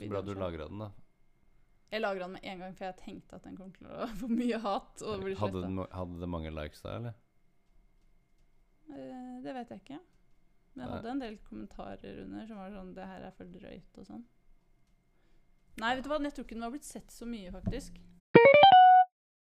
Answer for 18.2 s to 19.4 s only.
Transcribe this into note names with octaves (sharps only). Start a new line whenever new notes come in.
A#4
C#5
D5
G5
F#5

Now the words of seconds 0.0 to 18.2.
Så bra du lagra den, da. Jeg lagra den med en gang, for jeg tenkte at den kom til å få mye hat. hadde, den, hadde det mange likes da, eller? Eh, det vet jeg ikke. Men jeg hadde en del kommentarer under som var sånn 'Det her er for drøyt' og sånn. Nei, vet du hva, jeg tror ikke den var blitt sett så mye, faktisk.